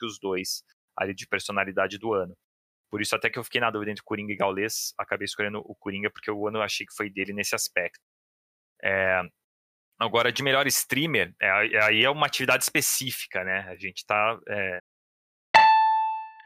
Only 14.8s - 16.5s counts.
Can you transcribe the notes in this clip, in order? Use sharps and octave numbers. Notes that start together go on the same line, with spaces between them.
A5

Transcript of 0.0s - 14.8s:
os dois ali de personalidade do ano. Por isso, até que eu fiquei na dúvida entre Coringa e Gaules, acabei escolhendo o Coringa, porque o ano eu achei que foi dele nesse aspecto. É, agora, de melhor streamer, é, aí é uma atividade específica, né? A gente está